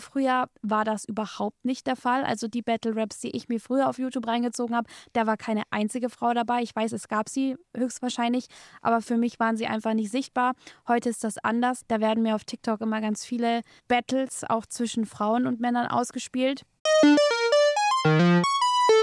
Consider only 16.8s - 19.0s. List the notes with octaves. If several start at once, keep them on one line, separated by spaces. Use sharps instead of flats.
D#5
D4
D5
A#4
D5
G#5
C6
D#3
F3
C#6
B5
A4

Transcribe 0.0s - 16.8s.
Früher war das überhaupt nicht der Fall. Also die Battle Raps, die ich mir früher auf YouTube reingezogen habe, da war keine einzige Frau dabei. Ich weiß, es gab sie höchstwahrscheinlich, aber für mich waren sie einfach nicht sichtbar. Heute ist das anders. Da werden mir auf TikTok immer ganz viele Battles auch zwischen Frauen und Männern ausgespielt.